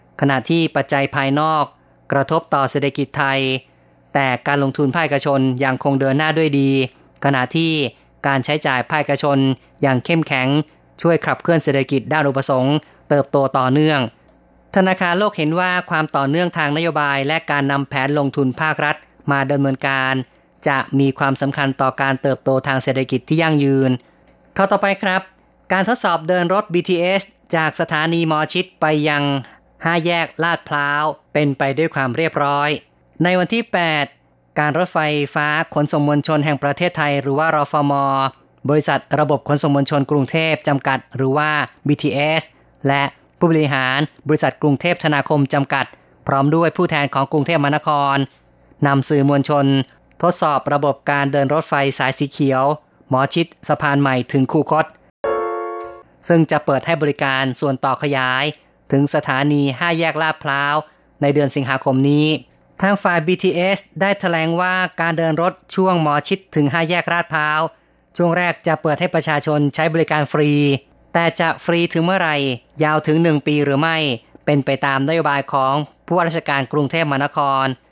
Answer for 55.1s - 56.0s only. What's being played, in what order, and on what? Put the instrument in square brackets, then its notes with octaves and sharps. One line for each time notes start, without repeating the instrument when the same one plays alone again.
[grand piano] F4 A4 A#4 C5 C#5